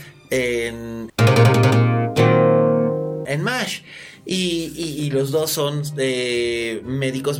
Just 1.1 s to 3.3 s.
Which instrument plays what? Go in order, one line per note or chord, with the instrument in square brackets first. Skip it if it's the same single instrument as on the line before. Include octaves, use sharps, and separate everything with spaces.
[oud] A#2 [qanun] G#3 D#4 A#4
[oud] C3
A#2
C3
A#2
C3
A#2
[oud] A#2 [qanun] D#3 F#3 C4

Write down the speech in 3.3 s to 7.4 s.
en MASH. Y, los dos son eh, médicos